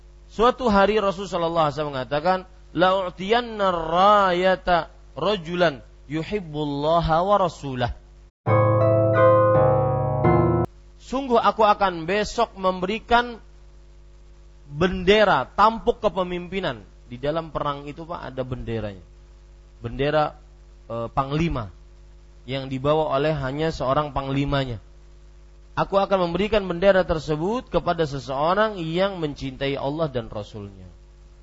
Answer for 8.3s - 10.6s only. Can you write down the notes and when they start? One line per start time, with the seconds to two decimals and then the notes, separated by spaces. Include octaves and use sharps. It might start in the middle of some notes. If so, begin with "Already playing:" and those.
8.46 F#1 A2 C5 C#5 D#6
8.81 E5
9.13 C5 D6 D#6 F#6 B6
9.54 C#2
10.24 E2 A#2 B3 F4 E6 C7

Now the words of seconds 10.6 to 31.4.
Sungguh aku akan besok memberikan bendera tampuk kepemimpinan. Di dalam perang itu Pak ada benderanya. Bendera e, panglima yang dibawa oleh hanya seorang panglimanya. Aku akan memberikan bendera tersebut kepada seseorang yang mencintai Allah dan Rasulnya.